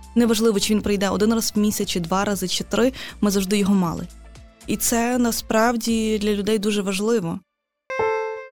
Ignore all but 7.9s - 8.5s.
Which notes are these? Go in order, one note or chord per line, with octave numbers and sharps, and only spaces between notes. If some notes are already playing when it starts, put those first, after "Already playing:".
Already playing: C5
A4